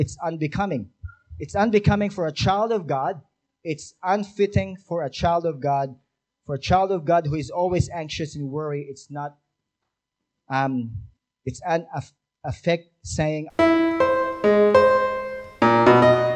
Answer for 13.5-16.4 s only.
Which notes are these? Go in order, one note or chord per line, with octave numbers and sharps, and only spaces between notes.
E4
C5
G#3
C5
A#2
B2
D#5